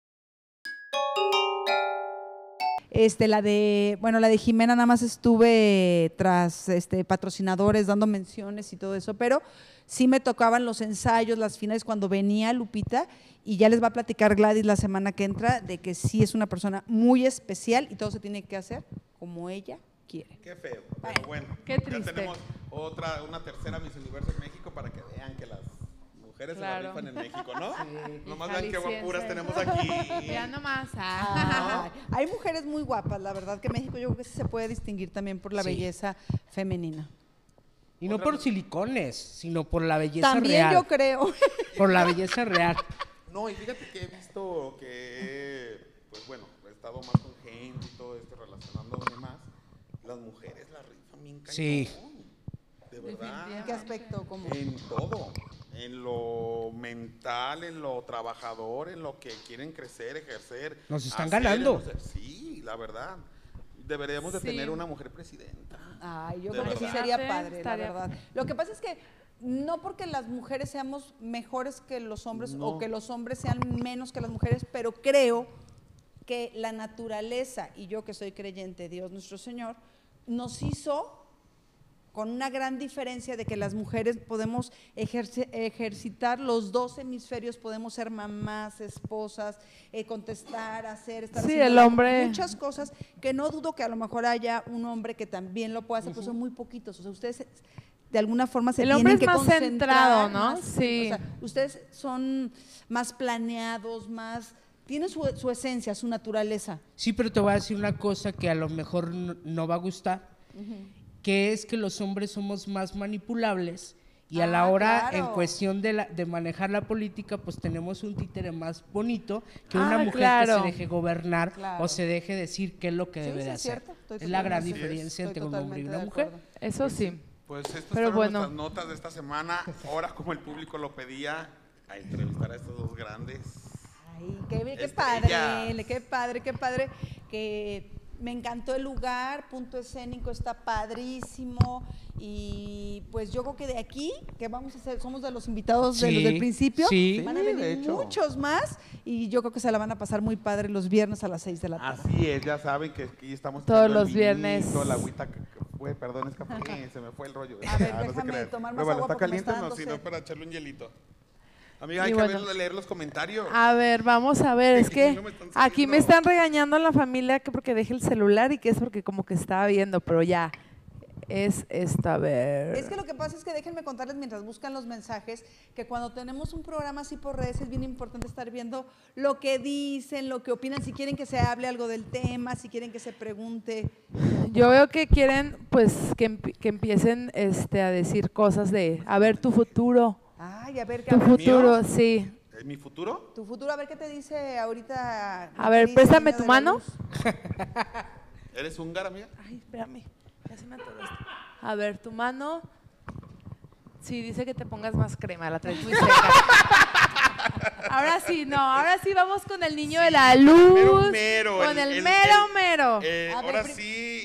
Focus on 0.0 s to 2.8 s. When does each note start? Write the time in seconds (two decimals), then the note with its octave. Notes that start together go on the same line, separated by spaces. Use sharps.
0.65 G#6
0.93 C#5 D5 G#5 C#6
1.16 G4 G#4 G#5 D#6 D#7
1.32 G5 A#5 C6 D#6
1.67 D5 E5 F5 G5 G#5 F6
2.60 F#5 A5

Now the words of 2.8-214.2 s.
Este, la de, bueno, la de Jimena nada más estuve tras este, patrocinadores dando menciones y todo eso, pero sí me tocaban los ensayos, las finales cuando venía Lupita y ya les va a platicar Gladys la semana que entra de que sí es una persona muy especial y todo se tiene que hacer como ella quiere. Qué feo, Bueno, pero bueno. qué Ya triste. tenemos otra, una tercera Miss Universo en México para que vean que las mujeres Claro. se la rifan en México, ¿no? Y Nomás vean qué guapuras tenemos aquí. Ya nomás. ah. Ay, hay mujeres muy guapas, la verdad que México yo creo que sí se puede distinguir también por la Sí. belleza femenina. Y no por silicones, sino por la belleza También real. yo creo. Por la belleza real. No, y fíjate que he visto que, pues bueno, he estado más con gente y todo esto, relacionando y demás. Las mujeres la rifan bien cañón. Sí. De verdad. ¿En qué aspecto? Como En todo. En lo mental, en lo trabajador, en lo que quieren crecer, ejercer. Nos están hacer, ganando. Sí, la verdad. Deberíamos de Sí. tener una mujer presidenta. Ay, yo De creo que sí sería padre, la verdad. Lo que pasa es que no porque las mujeres seamos mejores que los hombres No. o que los hombres sean menos que las mujeres, pero creo que la naturaleza, y yo que soy creyente, Dios nuestro Señor, nos hizo con una gran diferencia de que las mujeres podemos ejerce- ejercitar los dos hemisferios, podemos ser mamás, esposas, eh, contestar, hacer, estar Sí, haciendo el hombre- muchas cosas que no dudo que a lo mejor haya un hombre que también lo pueda hacer, pero son muy poquitos. O sea, ustedes de alguna forma se El tienen hombre es que más concentrar centrado, ¿no? más, Sí. O sea, ustedes son más planeados, más tienen su, su esencia, su naturaleza. Sí, pero te voy a decir una cosa que a lo mejor no, no va a gustar, que es que los hombres somos más manipulables y a la Ah, hora claro. en cuestión de, la- de manejar la política, pues tenemos un títere más bonito que una Ah, mujer claro. que se deje gobernar Claro. o se deje decir qué es lo que Sí, debe sí, de es hacer. cierto, estoy es la gran diferencia entre un hombre y una mujer. Eso sí. Pues estas Pero fueron bueno. nuestras notas de esta semana. Ahora, como el público lo pedía, a entrevistar a estos dos grandes. Ay, qué, qué padre, qué padre, qué padre, que me encantó el lugar, punto escénico está padrísimo y pues yo creo que de aquí, que vamos a hacer, somos de los invitados de Sí, los del principio, sí. van a de venir hecho. muchos más y yo creo que se la van a pasar muy padre los viernes a las 6 de la tarde. Así es, ya saben que aquí estamos. Todos los viernes. vinito, La agüita, que- perdón, es café, se me fue el rollo. A ver, Ah, no se déjame crean. tomar más agua ¿Está caliente? está No, dando si no, sed. para echarle un hielito. Amiga, hay Y que bueno. ver- leer los comentarios. A ver, vamos a ver, es que no me están aquí me están regañando la familia que porque deje el celular y que es porque como que estaba viendo, pero ya es esta, a ver. Es que lo que pasa es que déjenme contarles mientras buscan los mensajes que cuando tenemos un programa así por redes es bien importante estar viendo lo que dicen, lo que opinan, si quieren que se hable algo del tema, si quieren que se pregunte. Yo veo que quieren pues que, que empiecen este a decir cosas de, a ver tu futuro, Ay, a ver, tu a ver, futuro, sí. ¿Es mi futuro? tu futuro, a ver qué te dice ahorita. A ver, préstame tu mano. ¿Eres húngara, amiga? Ay, espérame, ya se me atoró esto. A ver, tu mano. Sí, dice que te pongas más crema, la traes muy seca. Ahora sí, no, ahora sí vamos con el niño de la luz. mero mero, Con el- mero el- mero. Eh, ver, ahora sí.